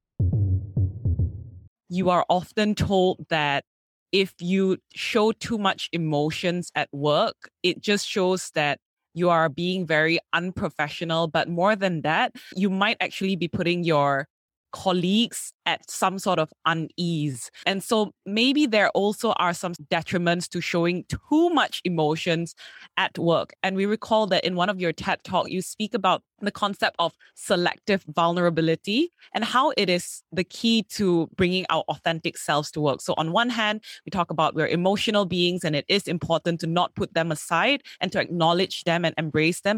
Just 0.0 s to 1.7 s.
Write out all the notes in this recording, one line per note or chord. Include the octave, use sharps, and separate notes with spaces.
F2
G#2
G2
F#2
F#2
E2
E2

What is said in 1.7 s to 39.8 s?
you are often told that if you show too much emotions at work, it just shows that you are being very unprofessional. But more than that, you might actually be putting your colleagues at some sort of unease. And so maybe there also are some detriments to showing too much emotions at work. And we recall that in one of your TED talk, you speak about the concept of selective vulnerability and how it is the key to bringing our authentic selves to work. So on one hand, we talk about we're emotional beings and it is important to not put them aside and to acknowledge them and embrace them.